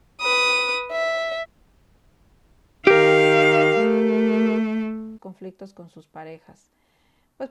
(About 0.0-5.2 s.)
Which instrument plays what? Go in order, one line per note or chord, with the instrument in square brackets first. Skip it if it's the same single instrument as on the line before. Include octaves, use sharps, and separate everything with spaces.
[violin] B4 D#6
E5
[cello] D#3 F5 [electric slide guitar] G4 A#4
[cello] A3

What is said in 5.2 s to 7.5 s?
conflictos con sus parejas, pues